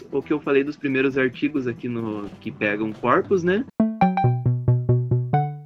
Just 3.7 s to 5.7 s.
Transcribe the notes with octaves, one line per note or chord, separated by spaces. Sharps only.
A3
F#3 G5
G5
B2
B2
B2
B2
B2
D3 F#5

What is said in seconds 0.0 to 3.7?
o que eu falei dos primeiros artigos aqui no que pegam corpos, né?